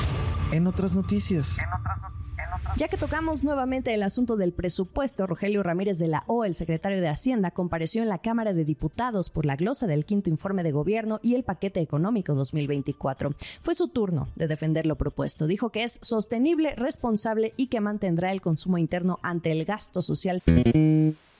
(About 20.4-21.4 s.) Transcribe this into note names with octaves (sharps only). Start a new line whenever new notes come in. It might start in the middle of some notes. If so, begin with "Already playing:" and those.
E2
B2
A#2
D#3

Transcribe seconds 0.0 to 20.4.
En otras noticias. Ya que tocamos nuevamente el asunto del presupuesto, Rogelio Ramírez de la O, el secretario de Hacienda, compareció en la Cámara de Diputados por la glosa del quinto informe de gobierno y el paquete económico 2024. Fue su turno de defender lo propuesto. Dijo que es sostenible, responsable y que mantendrá el consumo interno ante el gasto social